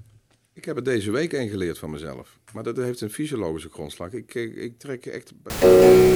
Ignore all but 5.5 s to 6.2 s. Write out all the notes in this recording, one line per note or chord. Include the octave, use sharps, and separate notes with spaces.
B1 F#2
B2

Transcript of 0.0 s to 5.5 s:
Ik heb het deze week ingeleerd van mezelf. Maar dat heeft een fysiologische grondslag. Ik, ik, ik trek echt